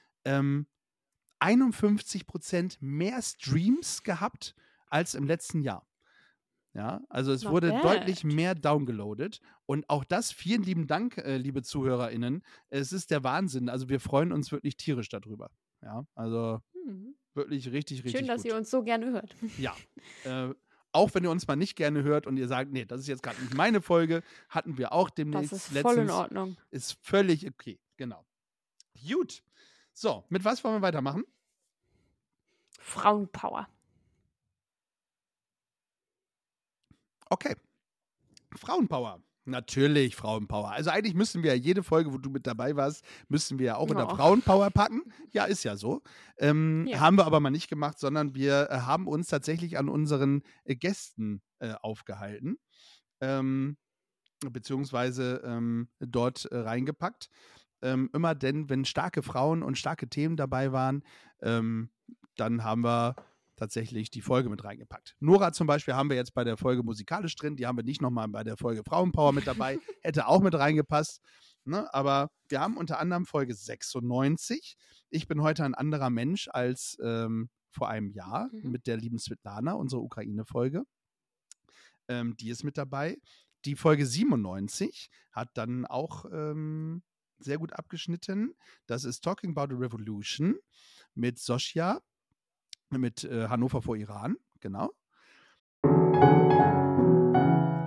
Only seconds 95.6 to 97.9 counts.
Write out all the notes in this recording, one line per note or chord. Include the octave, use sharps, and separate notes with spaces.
E2 D3 F#3
G#5
E2 D3 F#3 F#5
G#5
F#2 C#3 F#3 F#5
E2 B2 F#3
C#3 E3 F#5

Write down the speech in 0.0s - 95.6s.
ähm, 51% mehr Streams gehabt als im letzten Jahr. Ja, also es Not wurde bad. deutlich mehr downgeloadet. Und auch das, vielen lieben Dank, äh, liebe ZuhörerInnen. Es ist der Wahnsinn. Also wir freuen uns wirklich tierisch darüber. Ja, also Mhm. wirklich richtig, richtig Schön, dass gut. ihr uns so gerne hört. Ja. Äh, auch wenn ihr uns mal nicht gerne hört und ihr sagt, nee, das ist jetzt gerade nicht meine Folge, hatten wir auch demnächst. Das ist voll in letztens. Ordnung. Ist völlig okay, genau. Gut. So, mit was wollen wir weitermachen? Frauenpower. Okay. Frauenpower. Natürlich Frauenpower. Also eigentlich müssten wir ja jede Folge, wo du mit dabei warst, müssten wir ja auch in der Oh. Frauenpower packen. Ja, ist ja so. Ähm, Ja. Haben wir aber mal nicht gemacht, sondern wir äh, haben uns tatsächlich an unseren äh, Gästen äh, aufgehalten. Ähm, beziehungsweise ähm, dort äh, reingepackt. Ähm, immer denn, wenn starke Frauen und starke Themen dabei waren, ähm, dann haben wir tatsächlich die Folge mit reingepackt. Nora zum Beispiel haben wir jetzt bei der Folge musikalisch drin, die haben wir nicht nochmal bei der Folge Frauenpower mit dabei, hätte auch mit reingepasst. Ne? Aber wir haben unter anderem Folge 96. Ich bin heute ein anderer Mensch als ähm, vor einem Jahr Mhm. mit der lieben Svetlana, unsere Ukraine-Folge. Ähm, die ist mit dabei. Die Folge 97 hat dann auch ähm, sehr gut abgeschnitten. Das ist Talking About a Revolution mit Sosja, mit äh, Hannover vor Iran, genau.